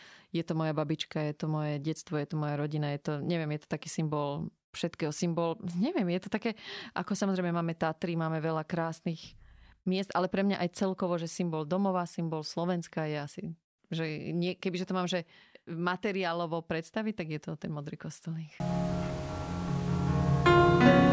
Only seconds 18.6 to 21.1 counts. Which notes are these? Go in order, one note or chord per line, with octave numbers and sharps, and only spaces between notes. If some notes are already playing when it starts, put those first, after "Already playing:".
Already playing: C#3 F3 G#3
C#2
F1
F1
F1
F1
C#3
F1
D#2
C#3
G#1 F4
F3
B3
F3 C#4